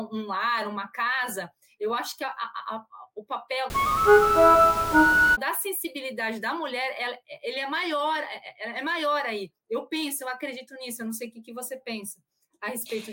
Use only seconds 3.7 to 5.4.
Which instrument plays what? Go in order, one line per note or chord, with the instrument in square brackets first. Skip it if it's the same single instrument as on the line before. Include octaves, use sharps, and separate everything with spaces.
[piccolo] C#6
D#6
E6
[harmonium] G#4 [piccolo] F#6
[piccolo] E6
[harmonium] E4
[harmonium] D#4 [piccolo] F#6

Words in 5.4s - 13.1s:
da sensibilidade da mulher, ela, ele é maior, é, é, é, maior aí. Eu penso, eu acredito nisso, eu não sei o que, que você pensa a respeito